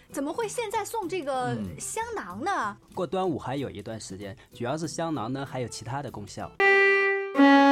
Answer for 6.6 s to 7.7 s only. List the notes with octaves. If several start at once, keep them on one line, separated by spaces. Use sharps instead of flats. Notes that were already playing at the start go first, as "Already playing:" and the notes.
Already playing: G4
C#4